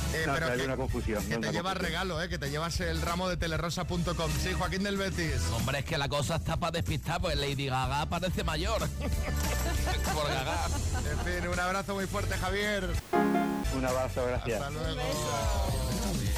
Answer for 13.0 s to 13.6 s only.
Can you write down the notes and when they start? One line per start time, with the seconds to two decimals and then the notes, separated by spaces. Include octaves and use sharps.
13.13 F3 G#3 C#4 F4 G#4
13.34 F4